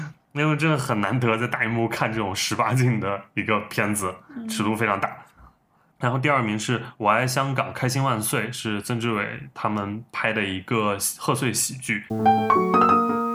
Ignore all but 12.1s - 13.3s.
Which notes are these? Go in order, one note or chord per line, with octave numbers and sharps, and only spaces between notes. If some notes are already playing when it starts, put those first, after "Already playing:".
Already playing: A2
A3
G5
A3
C#6
F#3
A#3 D#6
E6
A#3 D#6
A#3